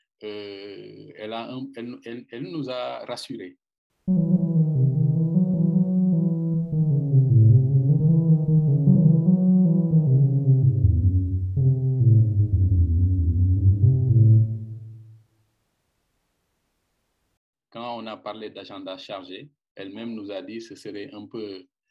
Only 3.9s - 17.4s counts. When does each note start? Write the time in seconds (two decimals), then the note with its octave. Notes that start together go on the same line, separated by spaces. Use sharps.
4.08 F#3
4.17 E3
4.31 F#3
4.37 E3
4.56 D#3
4.75 C3
4.95 D#3
5.15 E3
5.34 F#3
5.53 E3
5.74 F#3
6.13 E3
6.72 D#3
6.91 C#3
7.11 C3
7.30 A2
7.50 C3
7.69 C#3
7.89 D#3
8.00 D#3
8.08 E3
8.28 D#3
8.48 D#3
8.68 C#3
8.87 F#3
8.95 E3
9.01 D#3
9.09 E3
9.26 F#3
9.65 E3
9.91 D#3
10.07 C3
10.18 C#3
10.44 C3
10.63 G#2
10.83 E2
11.02 F#2
11.56 C#3
11.61 C3
12.00 A2
12.20 G#2
12.39 G#2
12.52 E2
12.59 F#2
12.71 F#2
12.78 E2
12.98 F#2
13.18 E2
13.37 F#2
13.57 G#2
13.64 F#2
13.71 G#2
13.82 C3
14.09 A2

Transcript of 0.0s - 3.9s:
euh, elle, a elle, elle, nous a rassurés.